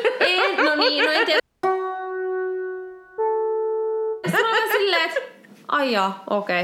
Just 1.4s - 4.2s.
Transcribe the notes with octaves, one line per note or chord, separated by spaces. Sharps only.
F#4
A4